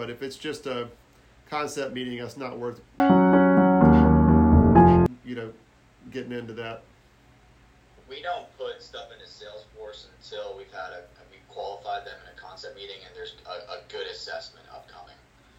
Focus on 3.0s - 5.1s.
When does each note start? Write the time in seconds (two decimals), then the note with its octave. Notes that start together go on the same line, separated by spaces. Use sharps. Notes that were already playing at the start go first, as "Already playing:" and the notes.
Already playing: C#4 F#5
3.10 F#3
3.33 C#4
3.57 F#3
3.81 D#2
4.04 D#2
4.28 D#2
4.52 F1
4.75 F3 G#5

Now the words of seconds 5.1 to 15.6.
you know getting into that. We don't put stuff into Salesforce until we've had a we qualified them in a concept meeting and there's a, a good assessment upcoming.